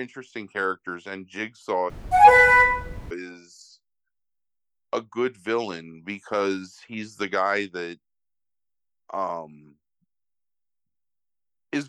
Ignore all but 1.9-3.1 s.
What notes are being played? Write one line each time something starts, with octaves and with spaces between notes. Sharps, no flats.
F#5
G#5
B4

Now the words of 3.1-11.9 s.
is a good villain because he's the guy that um is